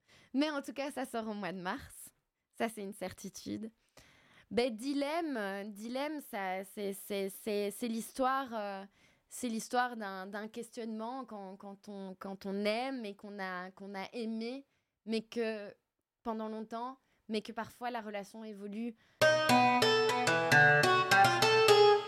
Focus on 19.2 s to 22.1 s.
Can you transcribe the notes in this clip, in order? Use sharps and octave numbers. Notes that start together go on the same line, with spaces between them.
D#4
B3
A4
B3
E3
D3
F#4
G3
F4
A4
G#4